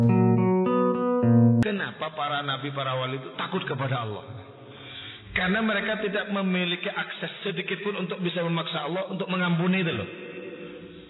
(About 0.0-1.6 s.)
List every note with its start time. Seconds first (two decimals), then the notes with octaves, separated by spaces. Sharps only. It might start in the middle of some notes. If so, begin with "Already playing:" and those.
Already playing: A#2
0.09 F#3
0.38 F#3
0.66 B3
0.95 B3
1.23 A#2